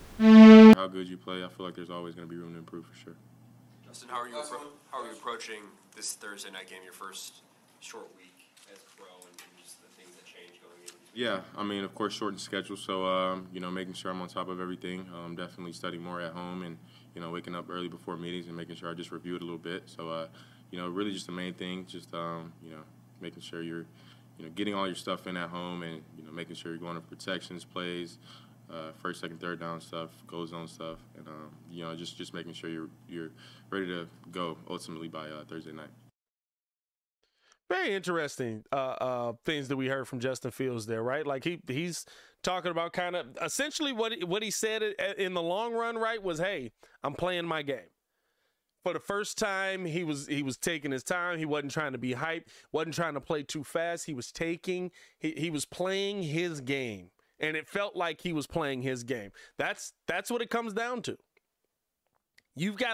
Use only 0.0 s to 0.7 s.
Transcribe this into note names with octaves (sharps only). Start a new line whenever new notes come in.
A3